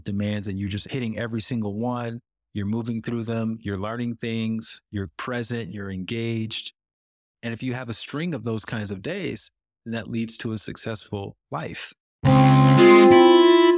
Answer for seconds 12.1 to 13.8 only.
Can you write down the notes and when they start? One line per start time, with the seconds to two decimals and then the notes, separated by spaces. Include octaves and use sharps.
12.25 C#2 C#3 C4
12.78 G#3 F4
13.11 E4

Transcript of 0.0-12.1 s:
demands and you're just hitting every single one. You're moving through them. You're learning things. You're present. You're engaged. And if you have a string of those kinds of days, then that leads to a successful life.